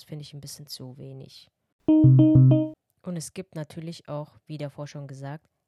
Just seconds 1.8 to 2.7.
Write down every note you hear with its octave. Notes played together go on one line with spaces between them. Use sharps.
D#4
C3
D#4
C3
D#4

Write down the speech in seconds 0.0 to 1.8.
finde ich ein bisschen zu wenig.